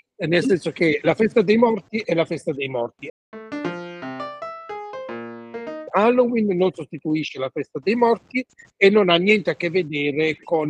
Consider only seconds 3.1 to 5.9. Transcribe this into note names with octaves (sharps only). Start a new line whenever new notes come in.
A3
D4
F3
C3
D5
E5
G#4
C5
A#2
A#3
D#4